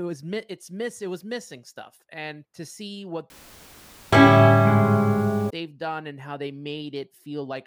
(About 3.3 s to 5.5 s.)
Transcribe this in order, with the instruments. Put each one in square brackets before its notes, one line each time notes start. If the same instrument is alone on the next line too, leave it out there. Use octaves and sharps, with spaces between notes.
[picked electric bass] A2 D3 [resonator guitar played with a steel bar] G3 C#4 [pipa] E4
[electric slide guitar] G#2 G#3